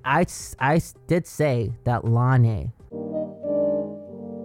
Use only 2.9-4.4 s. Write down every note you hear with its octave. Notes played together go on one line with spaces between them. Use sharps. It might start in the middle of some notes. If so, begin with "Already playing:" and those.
Already playing: G2 D#3 G3 A#3
D#4 D#5
F#2 D#3 G#3 D4 D5
G2 D3 G3 A#3